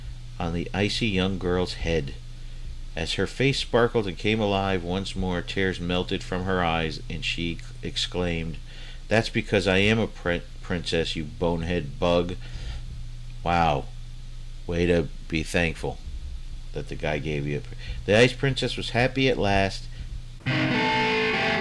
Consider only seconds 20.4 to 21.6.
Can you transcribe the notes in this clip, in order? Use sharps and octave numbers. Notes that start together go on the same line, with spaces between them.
C3 D#4
B3 A4
A3 G4